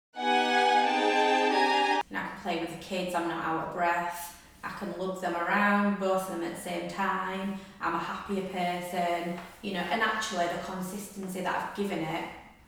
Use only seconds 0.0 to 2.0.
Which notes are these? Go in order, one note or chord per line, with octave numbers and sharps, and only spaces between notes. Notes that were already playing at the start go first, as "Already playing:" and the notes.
B3 D#4 G4 F#5 G#5
C4 D#4 G#4 G5 A5
D4 G4 G#5 A#5